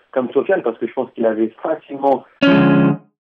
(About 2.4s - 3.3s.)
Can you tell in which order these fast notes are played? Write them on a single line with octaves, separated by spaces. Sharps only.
C#4 F3 G#3 D3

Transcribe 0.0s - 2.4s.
comme Sofiane parce que je pense qu'il avait facilement